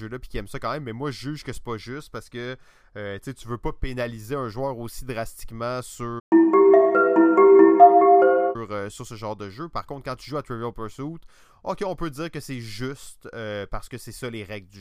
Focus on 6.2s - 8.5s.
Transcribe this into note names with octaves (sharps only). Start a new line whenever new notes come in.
E4
G4
E5
B4
E4
G4
E4
F5
G4
C5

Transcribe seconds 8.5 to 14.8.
euh, sur ce genre de jeu. Par contre, quand tu joues à Trivial Pursuit, ok, on peut dire que c'est juste euh, parce que c'est ça les règles du